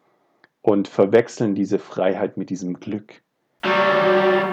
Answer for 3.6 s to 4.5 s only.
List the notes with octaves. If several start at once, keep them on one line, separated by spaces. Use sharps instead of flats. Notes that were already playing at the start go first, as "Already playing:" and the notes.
F#3 G3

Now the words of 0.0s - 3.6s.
und verwechseln diese Freiheit mit diesem Glück.